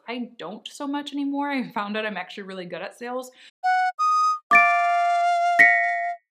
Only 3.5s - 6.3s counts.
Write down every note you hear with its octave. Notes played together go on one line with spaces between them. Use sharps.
F#5
D#6
F5 D6 A6 D7
A#6 B6 C#7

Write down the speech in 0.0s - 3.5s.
I don't so much anymore. I found out I'm actually really good at sales.